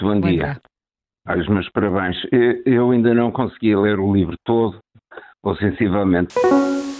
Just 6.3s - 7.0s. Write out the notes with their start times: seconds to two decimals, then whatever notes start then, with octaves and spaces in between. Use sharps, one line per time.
6.36 B4
6.44 F#4
6.51 C#4